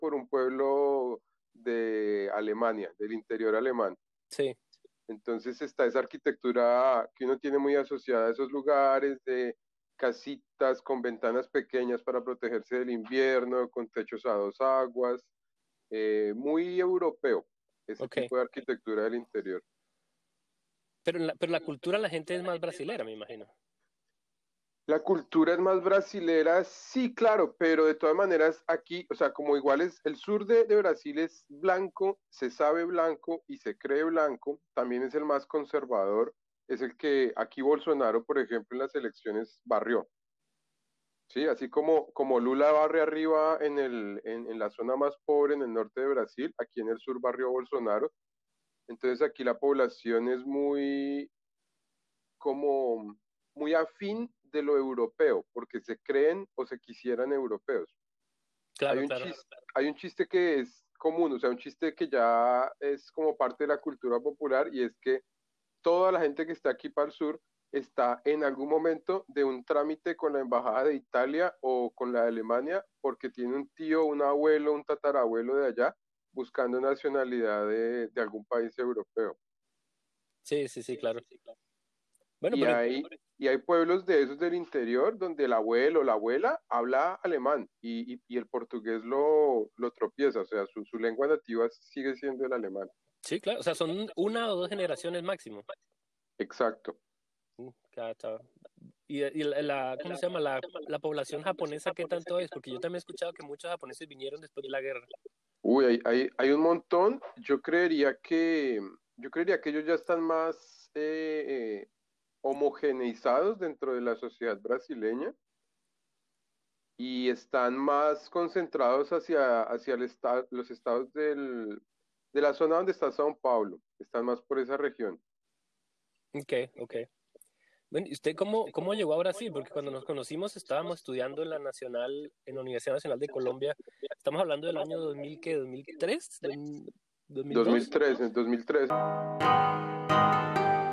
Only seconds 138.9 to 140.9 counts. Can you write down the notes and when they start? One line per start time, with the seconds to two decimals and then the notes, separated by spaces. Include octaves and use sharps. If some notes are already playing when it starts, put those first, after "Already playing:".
Already playing: D#3 G#3 B3 D#5
139.40 D#3 G#3 B3
140.09 D#3 G#3 B3 D#5
140.32 A4
140.56 G4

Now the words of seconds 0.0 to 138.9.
por un pueblo de Alemania, del interior alemán. Sí. Entonces está esa arquitectura que uno tiene muy asociada a esos lugares de casitas con ventanas pequeñas para protegerse del invierno, con techos a dos aguas, eh, muy europeo, ese tipo de arquitectura del interior. Pero la, pero la cultura la gente es más brasilera, me imagino. La cultura es más brasilera, sí, claro, pero de todas maneras aquí, o sea, como igual es el sur de, Brasil es blanco, se sabe blanco y se cree blanco, también es el más conservador, es el que aquí Bolsonaro, por ejemplo, en las elecciones barrió. Sí, así como, como Lula barre arriba en, el, en, la zona más pobre en el norte de Brasil, aquí en el sur barrió Bolsonaro. Entonces aquí la población es muy como muy afín de lo europeo, porque se creen o se quisieran europeos. Claro, hay, un claro. Chiste, hay un chiste que es común, o sea, un chiste que ya es como parte de la cultura popular y es que toda la gente que está aquí para el sur está en algún momento de un trámite con la embajada de Italia o con la de Alemania porque tiene un tío, un abuelo, un tatarabuelo de allá buscando nacionalidad de, de algún país europeo. Sí, sí, sí, claro. Bueno, y, hay, y hay pueblos de esos del interior donde el abuelo o la abuela habla alemán y, y, y el portugués lo, lo, tropieza, o sea, su, su lengua nativa sigue siendo el alemán. Sí, claro, o sea, son una o dos generaciones máximo. Exacto. Y, y la, ¿cómo se llama? La, la, población japonesa, ¿qué tanto es? Porque yo también he escuchado que muchos japoneses vinieron después de la guerra. Uy, hay, hay, hay un montón. Yo creería que, yo creería que ellos ya están más eh, eh, homogeneizados dentro de la sociedad brasileña y están más concentrados hacia, hacia el estado, los estados del, de la zona donde está Sao Paulo. Están más por esa región. Ok, ok. Bueno, ¿y usted cómo, cómo llegó a Brasil? Porque cuando nos conocimos estábamos estudiando en la Nacional, en la Universidad Nacional de Colombia. Estamos hablando del año 2000, ¿qué? ¿2003? 2002? 2003, en 2003